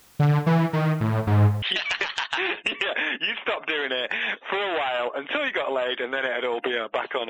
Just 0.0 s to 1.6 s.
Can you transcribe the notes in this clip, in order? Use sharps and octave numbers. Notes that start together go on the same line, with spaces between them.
D3
E3
D#3
A2
G#2